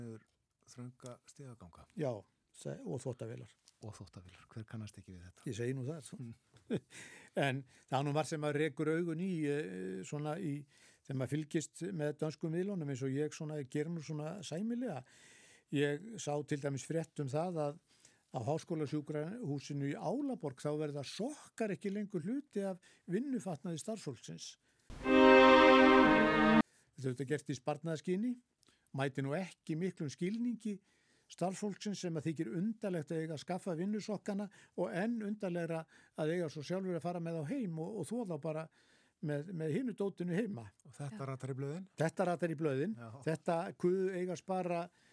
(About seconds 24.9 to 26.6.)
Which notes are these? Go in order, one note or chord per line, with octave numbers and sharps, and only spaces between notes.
C4 D#4 G4 C5
D#3 A3 D#4